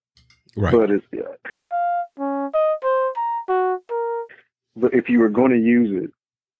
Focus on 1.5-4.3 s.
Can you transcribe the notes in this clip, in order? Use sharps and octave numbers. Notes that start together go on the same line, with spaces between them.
F5
C#4
D#5
C5
A#5
F#4
A#4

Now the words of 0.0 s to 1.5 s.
Right. But it's.